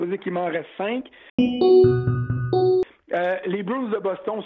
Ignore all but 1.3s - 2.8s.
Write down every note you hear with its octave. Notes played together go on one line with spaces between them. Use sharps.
B3
F#4
B2
B2
B2
F#4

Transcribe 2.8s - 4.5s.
Les Bruins de Boston